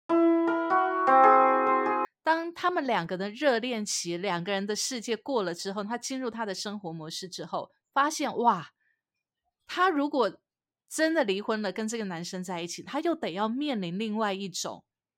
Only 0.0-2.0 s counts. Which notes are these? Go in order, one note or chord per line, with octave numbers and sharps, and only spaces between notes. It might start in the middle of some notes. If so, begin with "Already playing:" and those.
E4
A#4
F#4
C4
G#4
C5
G#4